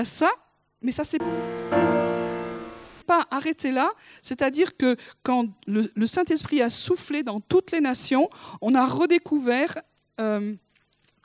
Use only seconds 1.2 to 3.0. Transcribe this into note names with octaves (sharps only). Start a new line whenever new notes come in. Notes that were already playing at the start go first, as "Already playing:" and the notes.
Already playing: A2 F3 A#3
A2 F3 A#3 D4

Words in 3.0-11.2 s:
pas arrêté là. C'est-à-dire que quand le, Saint-Esprit a soufflé dans toutes les nations, on a redécouvert euh,